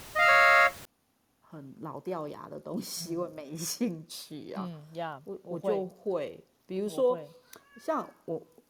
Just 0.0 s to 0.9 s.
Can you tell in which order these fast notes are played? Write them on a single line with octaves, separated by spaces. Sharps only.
D#5 F5 F6 E6 C#5